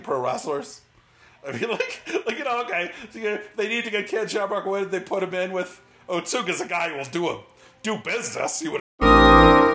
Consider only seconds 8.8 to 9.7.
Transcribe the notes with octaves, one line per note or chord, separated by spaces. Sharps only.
A1 C4 D4 E4 A#4 D5 D6 D#6